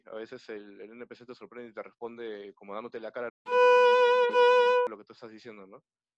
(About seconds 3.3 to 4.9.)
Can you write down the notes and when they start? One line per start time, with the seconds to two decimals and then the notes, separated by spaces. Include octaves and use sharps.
3.49 B4
4.32 B4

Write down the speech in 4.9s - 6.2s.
lo que tú estás diciendo, ¿no?